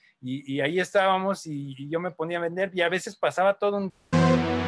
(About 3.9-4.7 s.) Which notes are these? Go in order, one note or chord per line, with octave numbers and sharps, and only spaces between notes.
F#2 E3 B3 C5